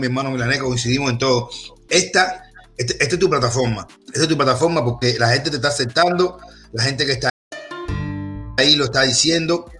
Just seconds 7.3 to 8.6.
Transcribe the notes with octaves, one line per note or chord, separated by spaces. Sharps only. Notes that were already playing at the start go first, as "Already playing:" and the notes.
D5 D#5
F4
G2 D3
A1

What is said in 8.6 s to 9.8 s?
ahí lo está diciendo